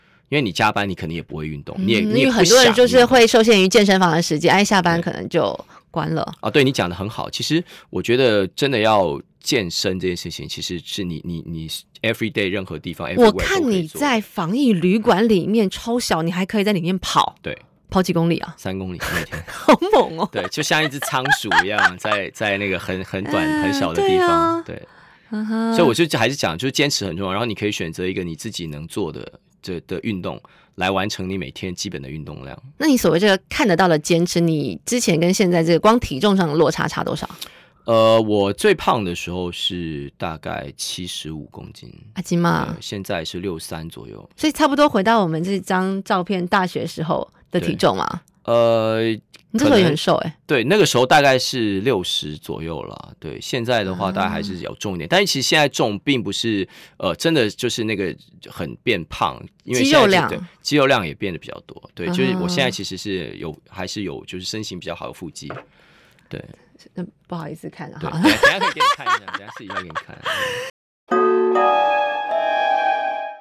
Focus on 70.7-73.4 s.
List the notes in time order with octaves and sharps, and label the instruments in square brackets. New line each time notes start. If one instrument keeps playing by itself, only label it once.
[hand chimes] A#3 F#4 [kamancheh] A4 [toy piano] C#5 F5 D#6
[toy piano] E4 F#5 D#6 [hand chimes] D5 F5 D6 [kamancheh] G#5 A5
[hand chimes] D#5 E5 [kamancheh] G5 G#5